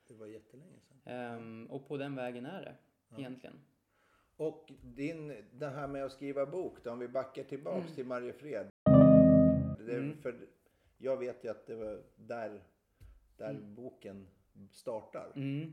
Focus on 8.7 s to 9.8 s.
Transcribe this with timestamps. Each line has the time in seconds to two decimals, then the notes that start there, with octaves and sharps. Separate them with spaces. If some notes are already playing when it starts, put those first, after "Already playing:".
8.86 F2 C#3 E3 G#3 C4 D#5
8.94 D5
9.01 D#5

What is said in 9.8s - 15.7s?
Det, Mm. för jag vet ju att det var där, där Mm. boken startar. Mm.